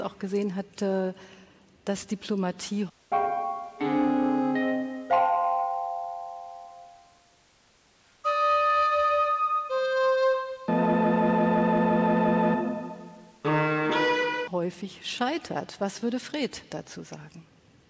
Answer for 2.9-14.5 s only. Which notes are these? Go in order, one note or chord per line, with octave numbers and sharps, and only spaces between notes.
F5 G5 C#6
D3 C4 D4 G#4 F#5
D#5
C5 F5 G5 A5 C6
D5 D#6
C5
F3 A3 B3 D#5 A5
D#3
B4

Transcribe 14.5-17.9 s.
häufig scheitert. Was würde Fred dazu sagen?